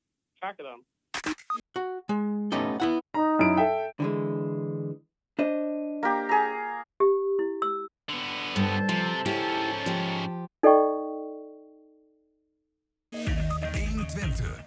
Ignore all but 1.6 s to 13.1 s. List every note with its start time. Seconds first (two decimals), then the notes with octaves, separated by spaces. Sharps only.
1.76 F#4
2.09 G#3
2.52 A3 B3 C#4 D#4 G4 A4
2.80 B3 E4 F#5
3.14 D#4 A#5
3.39 F#2 E4 D7
3.57 A4 E5 G5
4.00 D3 E3 G#3
5.39 D4 C5 D#5
6.03 A#3 G4
6.29 G#4 A#5
7.00 G4
7.39 E4
7.62 E6
8.09 D3 B3
8.56 G2 A4 C5 A5
8.89 C3 F3
9.26 G#2 C#4 E4 G4
9.86 F3 G4
10.63 D#4 A4 D5 D#5 G5 C#6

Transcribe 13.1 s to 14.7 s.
120.